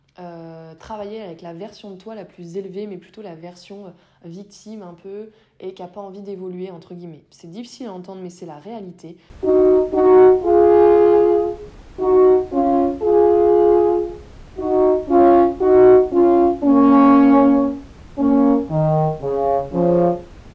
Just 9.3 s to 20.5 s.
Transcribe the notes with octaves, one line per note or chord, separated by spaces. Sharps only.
D#4 F#4
D#4 F#4
F4 G#4
D#4 F#4
C#4 F4
F4 G#4
D#4 F#4
C#4 F4
D#4 F#4
C#4 F4
A#3 C#4
A#3 C#4
D#3
C#3
C#3 F3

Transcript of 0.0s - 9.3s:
euh, travailler avec la version de toi la plus élevée, mais plutôt la version euh, victime un peu, et qui n'a pas envie d'évoluer, entre guillemets. C'est difficile à entendre, mais c'est la réalité.